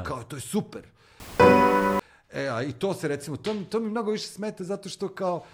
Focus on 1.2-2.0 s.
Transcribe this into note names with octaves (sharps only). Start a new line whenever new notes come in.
G2 F#3 B3 B4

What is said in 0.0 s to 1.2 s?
kao, to je super.